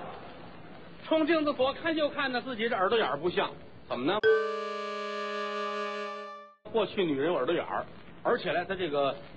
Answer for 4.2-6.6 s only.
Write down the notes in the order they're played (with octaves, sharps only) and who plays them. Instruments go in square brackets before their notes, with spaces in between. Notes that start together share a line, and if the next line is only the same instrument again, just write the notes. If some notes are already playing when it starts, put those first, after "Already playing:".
[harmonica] G#3 D5 [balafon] A4